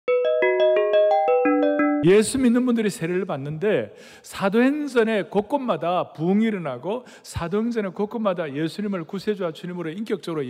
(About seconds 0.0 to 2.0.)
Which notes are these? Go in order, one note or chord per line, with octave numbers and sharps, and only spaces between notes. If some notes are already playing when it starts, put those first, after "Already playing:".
B4
D#5
F#4
D#5
G#4
D#5
G5
B4
D4
D5
D4